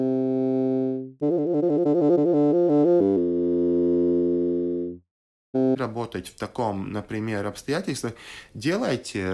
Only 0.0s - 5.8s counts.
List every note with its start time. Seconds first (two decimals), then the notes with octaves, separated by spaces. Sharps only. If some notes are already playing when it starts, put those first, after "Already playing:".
Already playing: C3
1.22 D3
1.30 F3
1.38 D3
1.46 F3
1.54 D3
1.62 F3
1.70 D3
1.77 F3
1.85 D3
1.94 F3
2.01 D3
2.09 F3
2.17 D3
2.25 F3
2.33 D3
2.53 F3
2.69 D3
2.85 F3
3.01 G2
3.17 F2
5.55 C3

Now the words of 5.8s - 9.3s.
работать в таком, например, обстоятельствах. Делайте